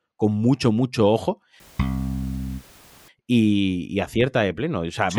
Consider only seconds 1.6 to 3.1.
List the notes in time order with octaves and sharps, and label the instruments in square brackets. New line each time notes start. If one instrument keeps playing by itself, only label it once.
[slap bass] C2